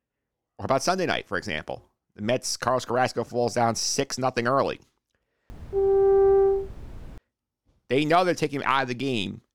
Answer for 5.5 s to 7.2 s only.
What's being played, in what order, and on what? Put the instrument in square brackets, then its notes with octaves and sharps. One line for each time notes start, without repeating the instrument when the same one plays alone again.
[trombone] G4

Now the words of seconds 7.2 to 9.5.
They know they're taking him out of the game